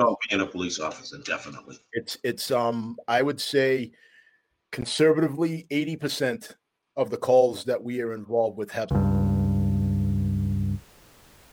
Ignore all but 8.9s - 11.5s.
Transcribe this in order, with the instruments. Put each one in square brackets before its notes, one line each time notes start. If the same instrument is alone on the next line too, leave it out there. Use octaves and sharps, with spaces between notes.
[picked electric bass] C#2 G2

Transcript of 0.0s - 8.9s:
know, being a police officer, definitely. it's it's um I would say conservatively 80% of the calls that we are involved with have